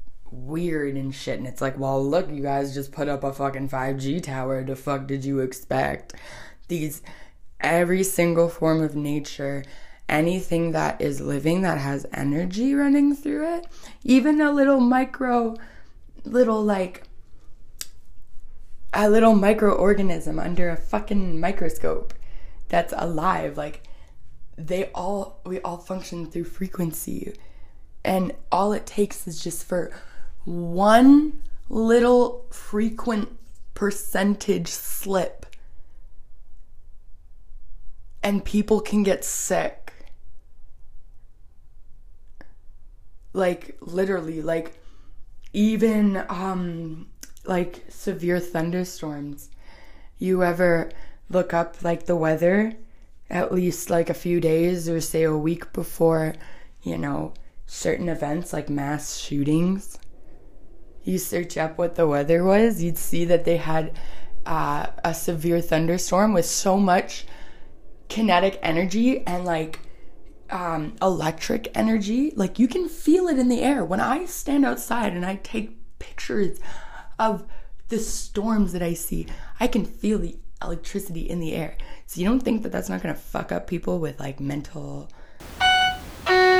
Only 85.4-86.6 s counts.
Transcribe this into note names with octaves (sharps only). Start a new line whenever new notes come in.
F#5
F#4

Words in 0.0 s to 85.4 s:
weird and shit. And it's like, well, look, you guys just put up a fucking 5G tower. The fuck did you expect? These, every single form of nature, anything that is living that has energy running through it, even a little micro, little like, a little microorganism under a fucking microscope that's alive, like, they all, we all function through frequency. And all it takes is just for one little frequent percentage slip and people can get sick. Like literally like even um like severe thunderstorms. You ever look up like the weather at least like a few days or say a week before, you know, certain events like mass shootings? You search up what the weather was, you'd see that they had uh, a severe thunderstorm with so much kinetic energy and like um, electric energy. Like you can feel it in the air. When I stand outside and I take pictures of the storms that I see, I can feel the electricity in the air. So you don't think that that's not going to fuck up people with like mental